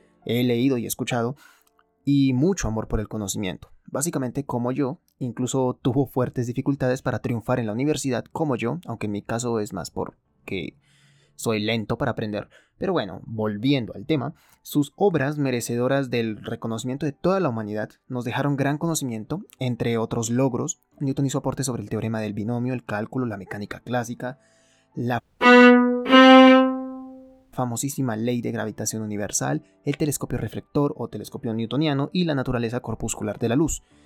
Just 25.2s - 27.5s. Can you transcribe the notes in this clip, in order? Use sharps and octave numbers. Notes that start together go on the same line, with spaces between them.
B3
C4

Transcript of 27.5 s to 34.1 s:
famosísima ley de gravitación universal, el telescopio reflector o telescopio newtoniano y la naturaleza corpuscular de la luz